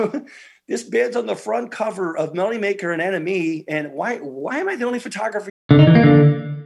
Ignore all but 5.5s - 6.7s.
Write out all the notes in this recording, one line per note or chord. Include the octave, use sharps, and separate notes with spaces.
D3
D#4
E3
A#3
D3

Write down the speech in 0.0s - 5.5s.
this band's on the front cover of Melody Maker and NME, and why? Why am I the only photographer?